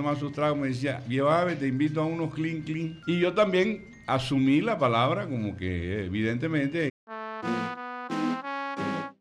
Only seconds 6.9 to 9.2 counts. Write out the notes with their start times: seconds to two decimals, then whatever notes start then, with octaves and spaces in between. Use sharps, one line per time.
7.09 A3
7.42 A2 F3 A#3 B3
7.76 B3
8.09 E3 G#3 B3 C4 D#4
8.43 C#4
8.76 G#2 E3 G3 C4 C#4